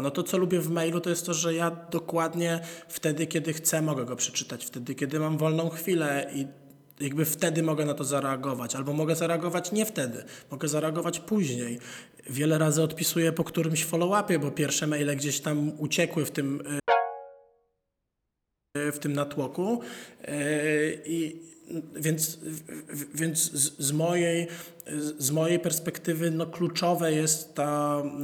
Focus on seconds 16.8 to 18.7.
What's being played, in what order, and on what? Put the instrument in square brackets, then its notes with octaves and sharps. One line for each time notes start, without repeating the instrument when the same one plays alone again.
[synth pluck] A#4 C#5 F5 F#5 G#5